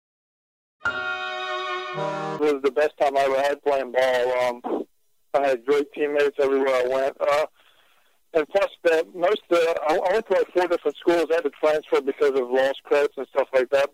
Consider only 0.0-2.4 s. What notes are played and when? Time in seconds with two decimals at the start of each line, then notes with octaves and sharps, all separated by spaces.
0.85 F#4 D#5 F6
1.95 D#3 G3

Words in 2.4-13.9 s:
Was the best time I ever had playing ball. Um, I had great teammates everywhere I went. Uh, and plus, the most uh, I I went to like four different schools. I had to transfer because of lost credits and stuff like that.